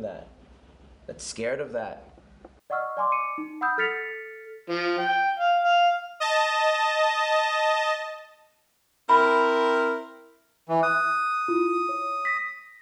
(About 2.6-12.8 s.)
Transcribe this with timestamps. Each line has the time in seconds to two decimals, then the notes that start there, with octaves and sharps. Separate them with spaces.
2.70 D5 D#5 F#5 C#6 E6 F6
2.97 D5 G#5 C6 D6
3.12 D6 C#7 D#7
3.38 D#4
3.61 F#5 B5 D#6 E6 G6
3.78 A4 F6 A6 B6 C#7 F7
4.69 F3
4.98 G5
5.39 F5
5.64 F5
6.20 D#5 A5
9.09 C4 E4 A#4 B5
10.69 E3
10.83 D#6 F#6
11.48 E4 F4
11.89 C#5
12.25 A#6 B6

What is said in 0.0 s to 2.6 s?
that. That's scared of that.